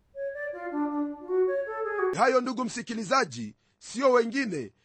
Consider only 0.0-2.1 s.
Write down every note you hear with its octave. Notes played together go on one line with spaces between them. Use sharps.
C#5
D5
F4
D4
D4
F4
F#4
C#5
A4
G#4
F#4